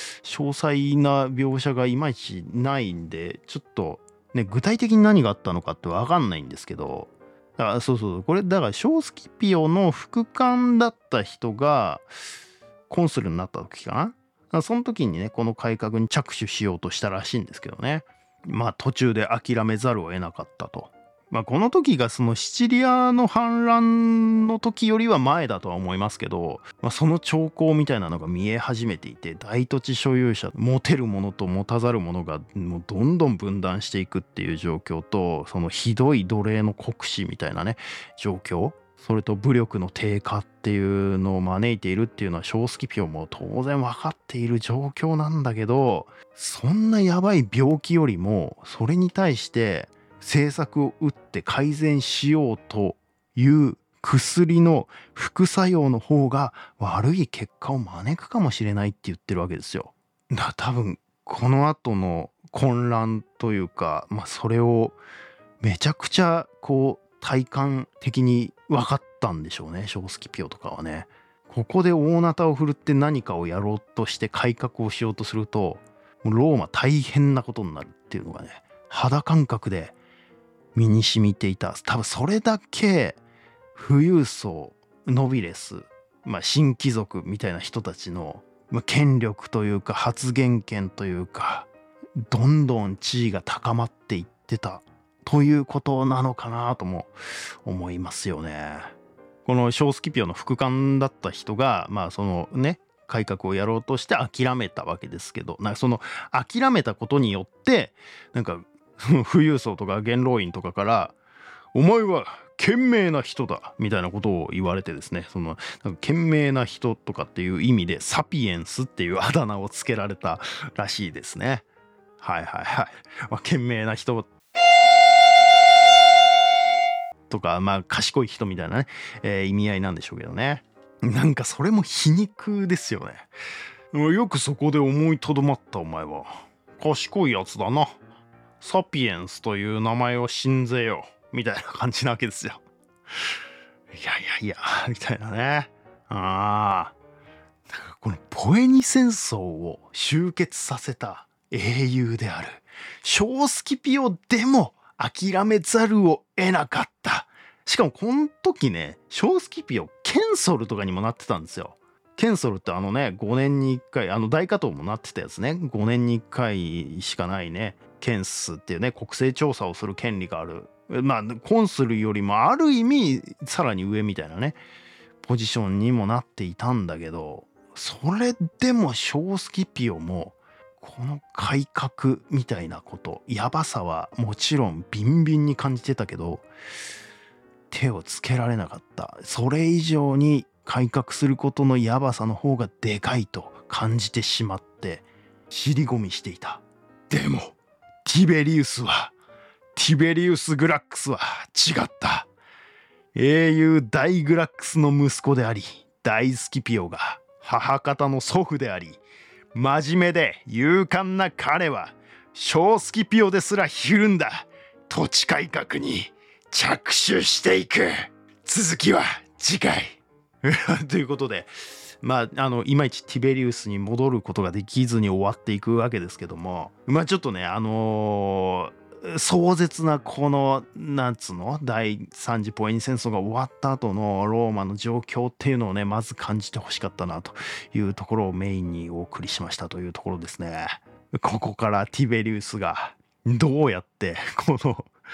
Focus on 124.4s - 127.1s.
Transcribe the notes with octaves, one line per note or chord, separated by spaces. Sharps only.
F5 F#5